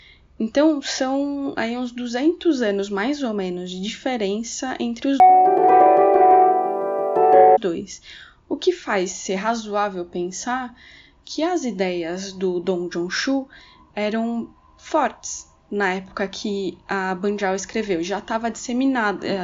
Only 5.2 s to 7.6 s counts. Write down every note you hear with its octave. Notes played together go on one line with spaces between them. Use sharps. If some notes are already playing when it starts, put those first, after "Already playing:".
Already playing: F#3 B3 F#4
D4
E4 G4
F#4 A4
E4
G4 B4
E4 B4 D5
A3 G4
G3 F#4
G3 G4
B3
G3
G3
G3
G3 F#4 A4
G3 A4 C#5